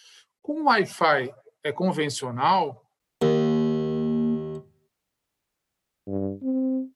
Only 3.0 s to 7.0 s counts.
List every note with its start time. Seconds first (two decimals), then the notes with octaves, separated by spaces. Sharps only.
3.22 D#2 A#3
6.07 G2
6.43 C4